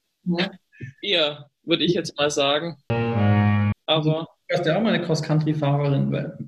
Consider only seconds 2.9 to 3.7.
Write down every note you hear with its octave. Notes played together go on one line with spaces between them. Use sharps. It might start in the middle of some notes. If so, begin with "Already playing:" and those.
Already playing: A#2
G#2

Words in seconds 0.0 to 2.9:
Ja. Eher, würde ich jetzt mal sagen.